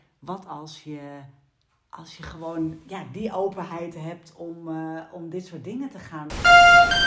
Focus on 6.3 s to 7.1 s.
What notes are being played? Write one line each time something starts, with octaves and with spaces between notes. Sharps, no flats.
F5 F6
G6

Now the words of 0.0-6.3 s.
Wat als je, als je gewoon ja, die openheid hebt om, eh, om dit soort dingen te gaan